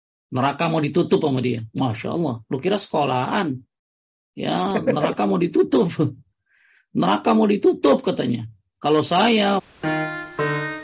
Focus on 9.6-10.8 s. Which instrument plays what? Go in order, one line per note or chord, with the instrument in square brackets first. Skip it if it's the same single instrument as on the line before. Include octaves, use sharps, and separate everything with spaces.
[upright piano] D#3 [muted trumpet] F4
[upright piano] D3 [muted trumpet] D#4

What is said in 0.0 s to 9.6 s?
neraka mau ditutup sama dia. Masya Allah, lu kira sekolahan. Ya, neraka mau ditutup. Neraka mau ditutup katanya. Kalau saya,